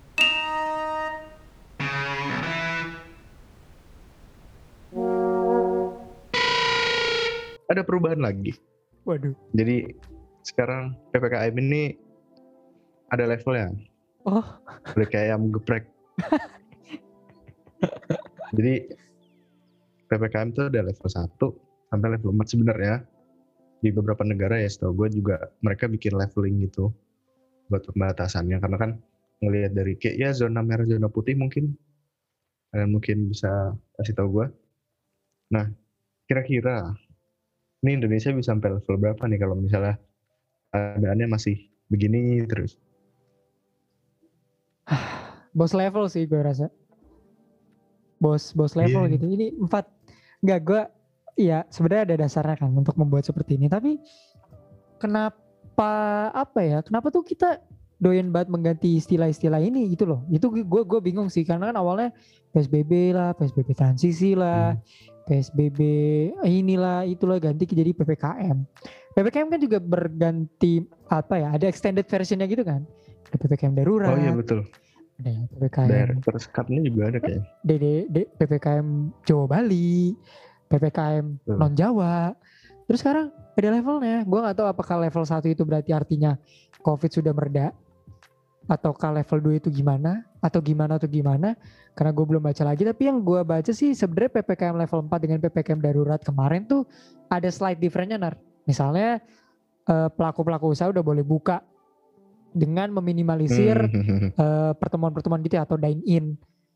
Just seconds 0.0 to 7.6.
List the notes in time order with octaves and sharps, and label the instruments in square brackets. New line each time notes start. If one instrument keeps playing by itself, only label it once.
[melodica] D#4 D#5 A#5 [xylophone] E7 F7
[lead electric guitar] C#3
B1
E3 E4
[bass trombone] F#3 [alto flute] A#3
[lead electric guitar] A#4 B4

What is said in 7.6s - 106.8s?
ada perubahan lagi. Waduh. Jadi sekarang ppkm ini ada levelnya. Oh. Udah kayak ayam geprek Jadi PPKM itu ada level 1 sampai level 4 sebenarnya. Di beberapa negara ya setahu gue juga mereka bikin leveling gitu buat pembatasannya karena kan ngelihat dari kayak ya zona merah zona putih mungkin kalian mungkin bisa kasih tahu gue. Nah kira-kira ini Indonesia bisa sampai level berapa nih kalau misalnya keadaannya masih begini terus? Bos level sih gue rasa bos bos level yeah. gitu. Ini empat. Nggak gue ya sebenarnya ada dasarnya kan untuk membuat seperti ini. Tapi kenapa apa ya kenapa tuh kita doyan banget mengganti istilah-istilah ini gitu loh. Itu gue gue bingung sih. Karena kan awalnya psbb lah psbb transisi lah hmm. psbb inilah itulah ganti jadi ppkm ppkm kan juga berganti apa ya ada extended versionnya gitu kan. Ada ppkm darurat. Oh iya betul ada PPKM Directors Cut-nya juga ada kayak DD, D, PPKM Jawa Bali PPKM hmm. non Jawa. Terus sekarang ada levelnya. Gue gak tahu apakah level 1 itu berarti artinya COVID sudah mereda ataukah level 2 itu gimana atau gimana atau gimana karena gue belum baca lagi. Tapi yang gue baca sih sebenarnya PPKM level 4 dengan PPKM darurat kemarin tuh ada slide differentnya nar. Misalnya eh, pelaku-pelaku usaha udah boleh buka dengan meminimalisir hmm. uh, pertemuan-pertemuan gitu ya, atau dine in.